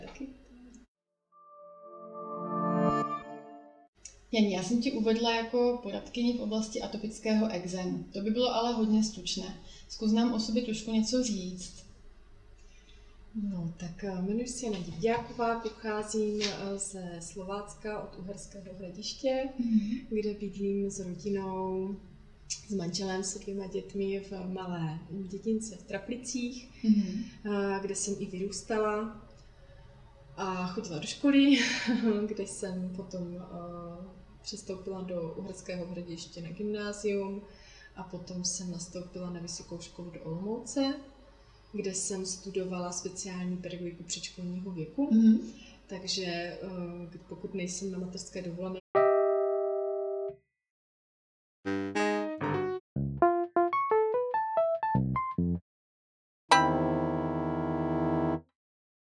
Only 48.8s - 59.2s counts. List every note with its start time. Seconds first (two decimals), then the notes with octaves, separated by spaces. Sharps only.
48.95 G4 D#5 E5
51.66 G2
51.95 G#3 D#4 D#5
52.41 G#1 G2 D3 A#5
52.54 F#4
52.96 C#2
53.22 F4
53.56 F4
53.73 C#6
53.91 A4
54.14 B4
54.34 A5
54.57 E5
54.83 A5
54.95 C2
55.16 C6
55.38 F2
56.51 E2 D#3 C4 E4 B5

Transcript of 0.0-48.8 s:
taky. Janí, já jsem ti uvedla jako poradkyni v oblasti atopického exému. To by bylo ale hodně stručné. Zkus nám o sobě trošku něco říct. No, tak eh, jmenuji se Jana Divďáková, pocházím eh, ze Slovácka od Uherského hradiště, mm-hmm. kde bydlím s rodinou, s manželem, se dvěma dětmi v malé dětince v Traplicích, mm-hmm. kde jsem i vyrůstala a chodila do školy, kde jsem potom přestoupila do Uherského hradiště na gymnázium a potom jsem nastoupila na vysokou školu do Olomouce, kde jsem studovala speciální pedagogiku předškolního věku. Mm-hmm. Takže eh, pokud nejsem na mateřské dovolené